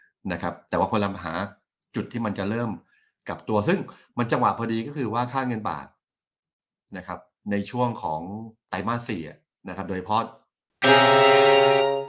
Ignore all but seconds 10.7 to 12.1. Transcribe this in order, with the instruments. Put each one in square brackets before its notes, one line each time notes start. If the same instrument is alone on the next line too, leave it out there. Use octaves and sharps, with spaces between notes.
[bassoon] C#3 [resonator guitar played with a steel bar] C4 G#4 [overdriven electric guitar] G4 E5 [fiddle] A#5 F6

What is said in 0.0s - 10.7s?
นะครับ แต่ว่าคนเราหาจุดที่มันจะเริ่มกลับตัวซึ่งมันจังหวะพอดีก็คือว่าค่าเงินบาทนะครับในช่วงของไตรมาสสี่นะครับ โดยเฉพาะ